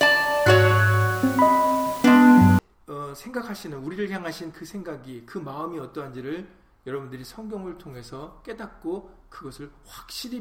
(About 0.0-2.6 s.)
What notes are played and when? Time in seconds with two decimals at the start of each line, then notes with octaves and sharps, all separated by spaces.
0.01 D5 A5
0.46 G#2 F#3 F#4 C#5
1.23 C4
1.39 D#5 B5
2.04 G#3 B3 D4
2.38 G2 F#3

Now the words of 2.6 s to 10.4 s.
어, 생각하시는 우리를 향하신 그 생각이 그 마음이 어떠한지를 여러분들이 성경을 통해서 깨닫고 그것을 확실히